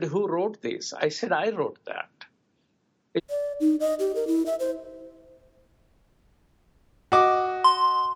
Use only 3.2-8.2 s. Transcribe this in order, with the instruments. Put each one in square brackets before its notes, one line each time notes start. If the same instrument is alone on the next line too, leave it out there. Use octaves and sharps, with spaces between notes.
[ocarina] D5
D#4
D#5
G4
A#4
E4
E5
C5
[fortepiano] F#4 D#5 D6
[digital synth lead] C6